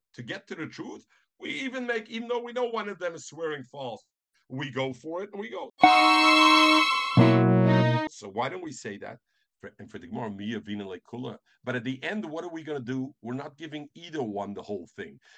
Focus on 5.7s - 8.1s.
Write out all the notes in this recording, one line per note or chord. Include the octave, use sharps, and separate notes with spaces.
D#4 F#5 C6 C#6 E6
B2 F#3 A#3 E4
D#4